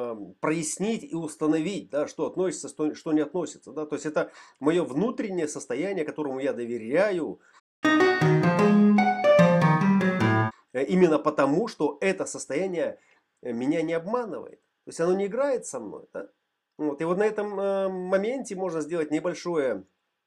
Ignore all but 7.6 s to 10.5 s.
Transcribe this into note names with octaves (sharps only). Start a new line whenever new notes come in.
D#4
F#4
D#3
F3
G#3
F#5
D5
F3
D#3
G3
F#3
A2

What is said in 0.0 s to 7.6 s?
прояснить и установить, да, что относится, что не относится. Да? То есть это мое внутреннее состояние, которому я доверяю,